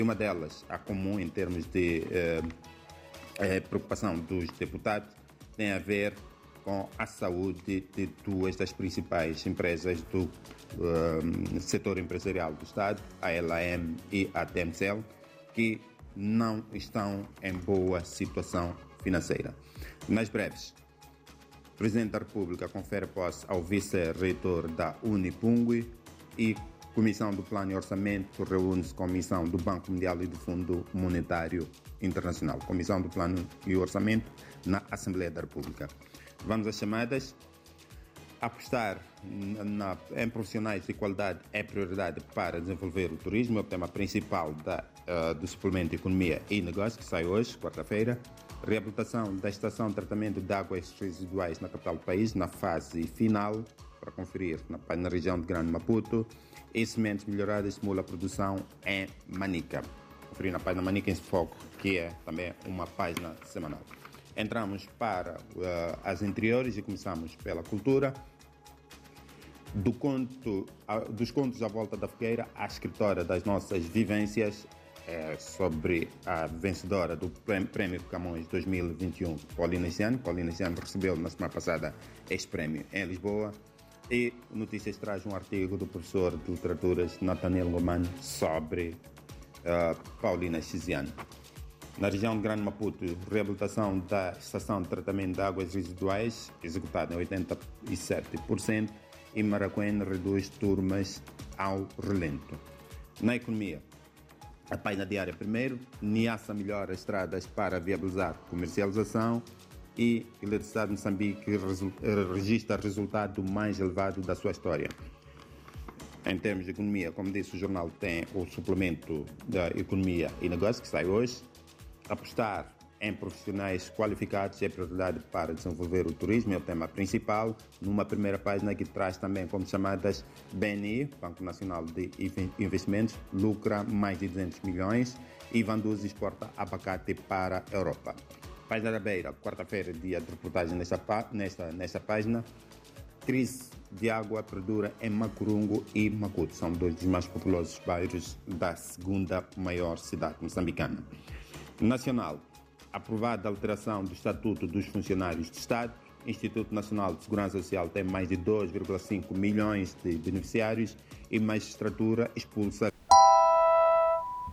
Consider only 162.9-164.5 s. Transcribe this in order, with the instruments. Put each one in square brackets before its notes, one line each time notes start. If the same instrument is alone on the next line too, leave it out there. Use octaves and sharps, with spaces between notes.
[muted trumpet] E5 [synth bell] G5 [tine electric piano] B5